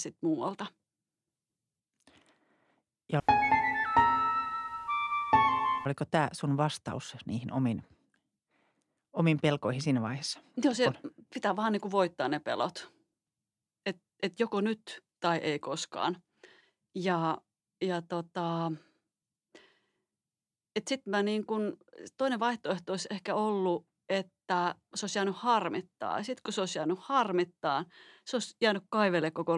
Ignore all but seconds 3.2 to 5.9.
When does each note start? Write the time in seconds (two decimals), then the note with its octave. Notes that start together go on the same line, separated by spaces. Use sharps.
3.29 G#5
3.42 C#7
3.51 A5 C7
3.62 B6
3.74 A6
3.85 E6
3.97 A#5
4.88 D6
5.10 D6
5.32 A5 C#6
5.48 C6
5.62 C6